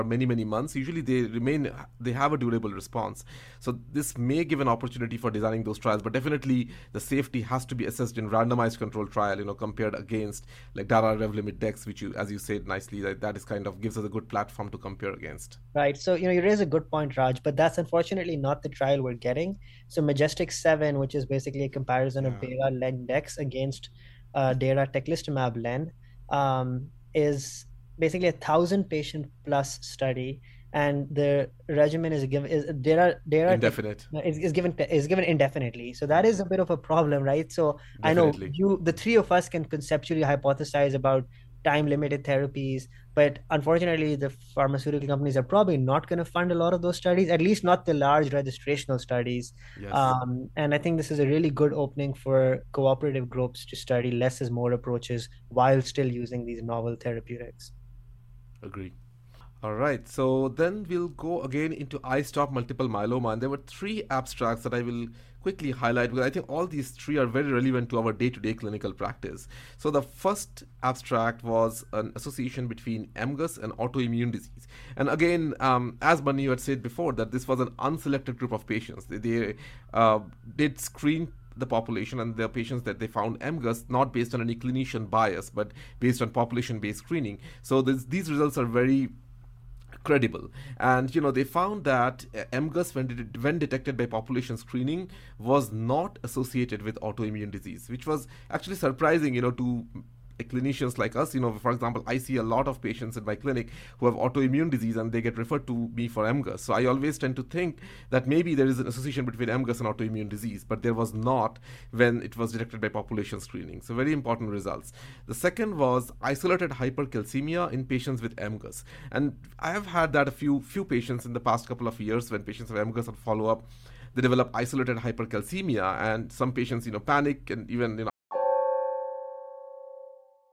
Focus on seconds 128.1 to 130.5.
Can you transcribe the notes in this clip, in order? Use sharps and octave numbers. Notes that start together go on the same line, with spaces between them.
C5 C#5 G5 A5 C#6